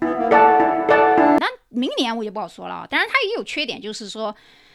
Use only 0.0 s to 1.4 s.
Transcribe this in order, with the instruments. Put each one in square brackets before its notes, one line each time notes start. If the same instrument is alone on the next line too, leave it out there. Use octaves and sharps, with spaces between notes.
[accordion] B3 [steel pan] E4
[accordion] A#3
[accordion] A3 [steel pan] A4 D5 F#5 A5
[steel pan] E4
A4 D5 F#5 A5
[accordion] D4 [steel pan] E4